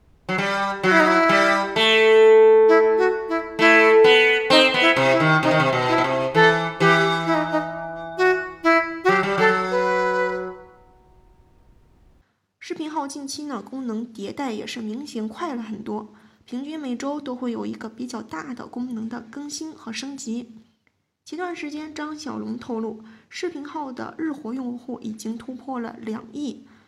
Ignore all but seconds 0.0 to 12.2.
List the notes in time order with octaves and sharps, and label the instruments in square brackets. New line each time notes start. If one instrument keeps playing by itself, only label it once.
[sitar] F#3
G3
[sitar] F#3 [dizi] F#4
[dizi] E4
D#4
E4
[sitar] G3
A3
[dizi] E4
F#4
E4
[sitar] A3 [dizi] E4
[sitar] B3
[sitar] C4 [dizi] D#4
[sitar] B3
[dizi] E4
[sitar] C3
[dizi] E4
[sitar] D#3
[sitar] C3 [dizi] D#4
[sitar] D#3
C3
B2
[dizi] E4
[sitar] B2
C3
[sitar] E3 [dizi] A4
[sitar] E3 [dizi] G4
[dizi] E4
D#4
D#4
F#4
E4
F#4
[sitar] F#3 [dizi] G4
[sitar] G3
[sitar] F#3 [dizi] A4
[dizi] B4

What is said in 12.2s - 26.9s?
视频号近期呢，功能迭代也是明显快了很多，平均每周都会有一个比较大的功能的更新和升级。前段时间，张小龙透露，视频号的日活用户已经突破了两亿。